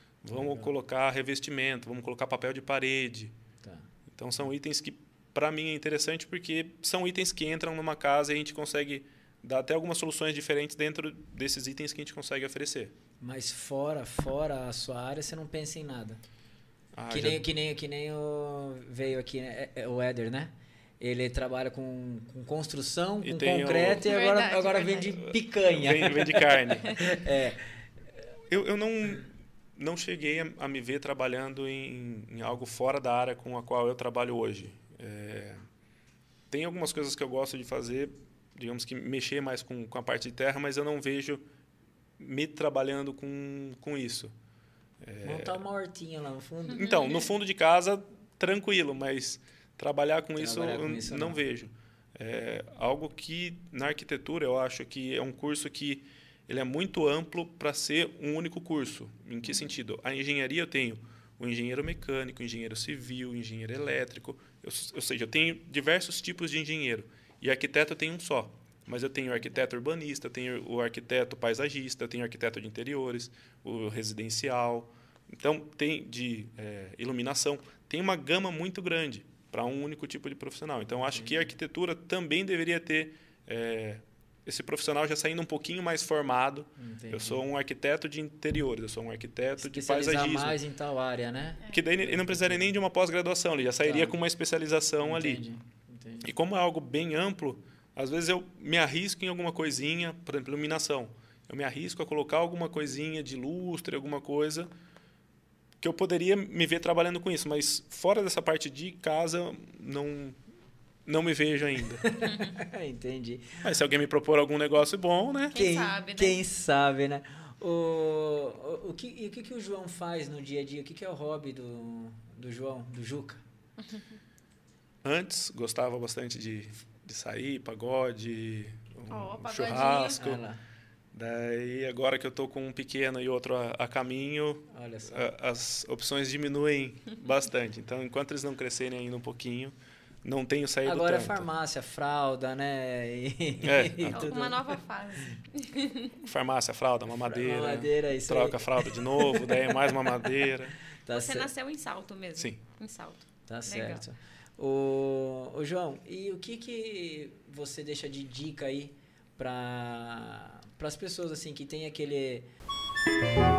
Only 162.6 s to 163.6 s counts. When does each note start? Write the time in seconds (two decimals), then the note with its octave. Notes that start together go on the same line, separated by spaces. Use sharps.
162.68 C#6
162.95 A6
163.07 E4 G#4
163.21 A#2 C5 D5
163.37 E2 F#4 G#4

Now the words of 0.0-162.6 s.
Vamos Legal. colocar revestimento, vamos colocar papel de parede. Tá. Então, são itens que, para mim, é interessante porque são itens que entram numa casa e a gente consegue dar até algumas soluções diferentes dentro desses itens que a gente consegue oferecer. Mas fora, fora a sua área, você não pensa em nada? Ah, que, já... nem, que, nem, que nem o veio aqui, né? É, é o Éder, né? Ele trabalha com, com construção, e com concreto o... e agora, verdade, agora verdade. vende picanha. Vende, vende carne. é. Eu, eu não, não cheguei a, a me ver trabalhando em, em, algo fora da área com a qual eu trabalho hoje. É, tem algumas coisas que eu gosto de fazer, digamos que mexer mais com, com a parte de terra, mas eu não vejo me trabalhando com, com isso. É... Montar uma hortinha lá no fundo. Então, no fundo de casa, tranquilo, mas trabalhar com, trabalhar isso, com isso não, não, vejo. É algo que na arquitetura eu acho que é um curso que ele é muito amplo para ser um único curso. Em que sentido? A engenharia eu tenho o engenheiro mecânico, o engenheiro civil, o engenheiro elétrico, eu, ou seja, eu tenho diversos tipos de engenheiro. E arquiteto eu tenho um só. Mas eu tenho o arquiteto urbanista, eu tenho o arquiteto paisagista, eu tenho o arquiteto de interiores, o residencial. Então, tem de é, iluminação. Tem uma gama muito grande para um único tipo de profissional. Então, acho que a arquitetura também deveria ter é, esse profissional já saindo um pouquinho mais formado. Entendi. Eu sou um arquiteto de interiores, eu sou um arquiteto de paisagismo. mais em tal área, né? Que daí ele não precisaria nem de uma pós-graduação, ele já sairia tá. com uma especialização Entendi. ali. Entendi. E como é algo bem amplo, às vezes eu me arrisco em alguma coisinha, por exemplo, iluminação. Eu me arrisco a colocar alguma coisinha de lustre, alguma coisa que eu poderia me ver trabalhando com isso, mas fora dessa parte de casa, não não me vejo ainda. Entendi. Mas se alguém me propor algum negócio bom, né? Quem, quem sabe, né? Quem sabe, né? O, o, o, que, e o que, que o João faz no dia a dia? O que, que é o hobby do, do João, do Juca? Antes, gostava bastante de de sair, pagode, um oh, churrasco. Daí, agora que eu tô com um pequeno e outro a, a caminho, a, as opções diminuem bastante. Então, enquanto eles não crescerem ainda um pouquinho, não tenho saído Agora é tanto. é farmácia, fralda, né? E, é. e tudo. Uma nova fase. Farmácia, fralda, mamadeira. Mamadeira, isso Troca aí. a fralda de novo, daí é mais mamadeira. Tá Você certo. nasceu em salto mesmo? Sim. Em salto. Tá Legal. certo. O, o João, e o que, que você deixa de dica aí para as pessoas assim que tem aquele